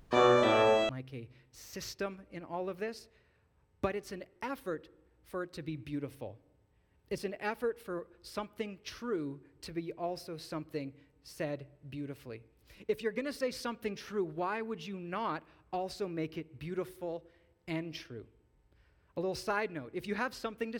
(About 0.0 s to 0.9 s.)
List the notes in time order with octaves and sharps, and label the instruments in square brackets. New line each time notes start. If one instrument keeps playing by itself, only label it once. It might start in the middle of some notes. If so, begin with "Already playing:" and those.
[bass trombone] B2 [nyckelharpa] D5
[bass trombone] A2 [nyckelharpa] E5